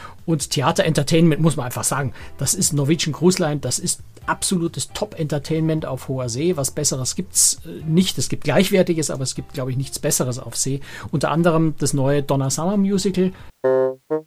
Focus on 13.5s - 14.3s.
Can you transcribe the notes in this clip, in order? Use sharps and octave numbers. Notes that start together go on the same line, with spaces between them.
C3
D#3